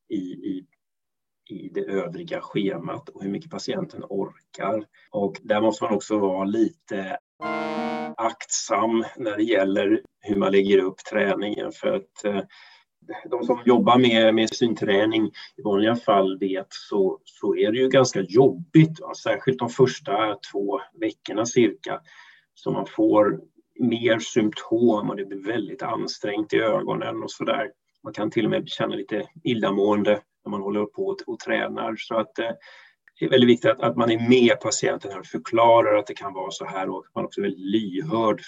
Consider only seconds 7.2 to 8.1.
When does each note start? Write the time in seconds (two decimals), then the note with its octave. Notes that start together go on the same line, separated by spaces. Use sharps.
7.42 D#3 A3 E4 F5 C6
7.77 A#3 F#5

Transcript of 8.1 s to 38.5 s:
aktsam när det gäller hur man lägger upp träningen för att eh, de som jobbar med, med synträning i vanliga fall vet så, så är det ju ganska jobbigt, va? särskilt de första två veckorna cirka. Så man får mer symptom och det blir väldigt ansträngt i ögonen och så där. Man kan till och med känna lite illamående när man håller på och, och tränar. Så att eh, det är väldigt viktigt att, att man är med patienten och förklarar att det kan vara så här och man också är väldigt lyhörd